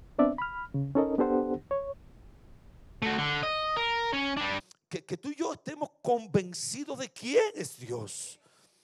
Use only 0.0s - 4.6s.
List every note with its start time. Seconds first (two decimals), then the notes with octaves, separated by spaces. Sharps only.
0.18 B3 C4 D4 D5 E5
0.38 B5 F6
0.74 C#3
0.95 C#4 D#4 A4 A#4 D#5
1.18 B3 D4 G4 A4 C5 F#5
1.71 C#5
3.02 A3 F#4
3.18 D3
3.43 D#5
3.76 A#4
4.13 C#4
4.37 G3 D4